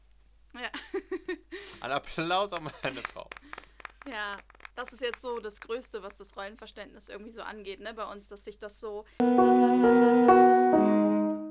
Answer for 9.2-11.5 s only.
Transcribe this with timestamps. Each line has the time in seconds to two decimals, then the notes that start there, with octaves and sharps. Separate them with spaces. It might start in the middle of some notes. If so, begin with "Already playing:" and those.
Already playing: B3 A#4
9.38 F#4
9.84 A#4
10.28 F#4
10.73 G#3 D#4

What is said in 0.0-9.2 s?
Ja. ein Applaus an meine Frau. Ja, das ist jetzt so das Größte, was das Rollenverständnis irgendwie so angeht, ne, bei uns, dass sich das so